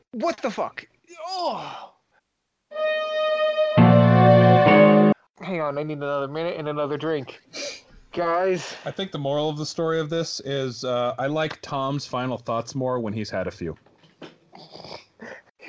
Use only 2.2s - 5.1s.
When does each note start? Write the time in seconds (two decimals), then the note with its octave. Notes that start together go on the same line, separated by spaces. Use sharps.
2.74 D#5
3.78 A#2 F3 A3 F#4 C5 D5
4.66 D#3 G#3 C#5